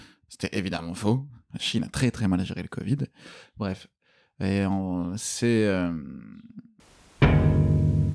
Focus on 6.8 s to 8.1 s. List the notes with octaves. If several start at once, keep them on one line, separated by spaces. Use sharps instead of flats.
G1 D#2 C#3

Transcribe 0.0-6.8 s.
C'était évidemment faux. La Chine a très très mal géré le Covid. Bref, et euh,